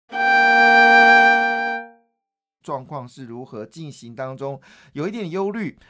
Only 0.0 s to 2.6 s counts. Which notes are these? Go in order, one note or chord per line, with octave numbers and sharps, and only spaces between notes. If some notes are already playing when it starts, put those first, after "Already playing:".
A#3 G5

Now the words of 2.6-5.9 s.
状况是如何进行当中，有一点忧虑。